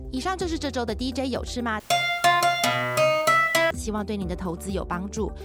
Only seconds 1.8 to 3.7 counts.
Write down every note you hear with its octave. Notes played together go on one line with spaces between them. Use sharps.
F5
F4
F5
B2
D#4
E5
E4